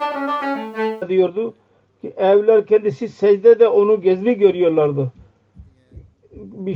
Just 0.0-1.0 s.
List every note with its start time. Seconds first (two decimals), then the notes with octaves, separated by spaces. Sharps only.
0.01 D4
0.11 D4
0.15 C#4
0.28 D4
0.41 C#4
0.56 A3
0.74 A3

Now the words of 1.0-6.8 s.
ediyordu ki evler kendisi secdede onu gezmi görüyorlardı bir